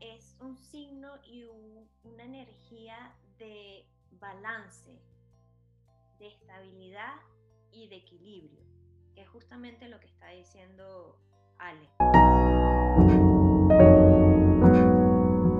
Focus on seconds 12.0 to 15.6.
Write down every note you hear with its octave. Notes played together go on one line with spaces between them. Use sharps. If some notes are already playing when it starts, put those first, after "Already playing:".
Already playing: B1 B2 F#3 G#5
B1 B2 F#3 A#5
F#1 F2 D#3 F#3
D#5
F#1 F2 D#3 F#3 C#5
G#2 F#3 B3
F#3